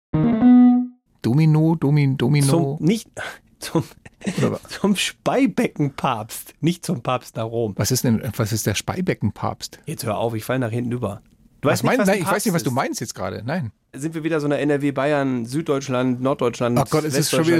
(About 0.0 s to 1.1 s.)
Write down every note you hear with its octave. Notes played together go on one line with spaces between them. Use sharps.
D#3
A#3
A3
B3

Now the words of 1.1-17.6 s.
Domino? Domin, Domino? zum nicht zum, zum Speibeckenpapst, nicht zum Papst nach Rom. Was ist denn, was ist der Speibeckenpapst? Jetzt hör auf, ich falle nach hinten über. Du Was weißt nicht, mein, was nein, ein ich weiß nicht, was du meinst jetzt gerade. Nein. Sind wir wieder so eine NRW, Bayern, Süddeutschland, Norddeutschland, Ach Gott, es ist schon wieder